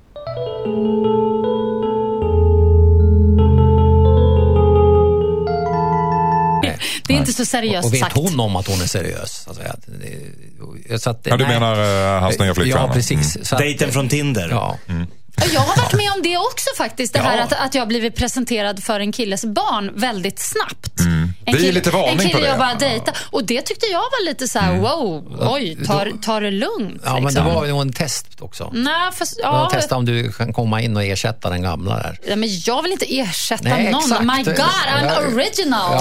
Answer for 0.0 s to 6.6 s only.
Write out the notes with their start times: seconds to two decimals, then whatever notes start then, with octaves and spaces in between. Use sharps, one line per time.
0.16 D5
0.27 B2 E5
0.37 B4
0.46 A4
0.65 A3 G#4
0.85 A4
1.04 B2 A4
1.44 A3 B4
1.83 B3 A4
2.22 E2 G#4
2.61 E2
3.00 G#3
3.38 C3 A4
3.58 A4
3.78 E2 A4
4.05 C5
4.17 B3 B4
4.37 G#4
4.56 F3 G#4
4.76 G#4
4.95 E3 G#4
5.21 A4
5.34 E3
5.47 F5
5.66 B5
5.73 E3 A5
5.93 B5
6.12 E3 A5
6.32 A5